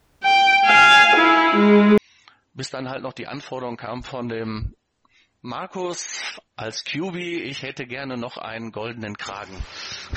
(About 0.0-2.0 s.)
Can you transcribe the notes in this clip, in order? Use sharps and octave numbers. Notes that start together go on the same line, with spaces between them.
G5
F5 G#5
E4
G#3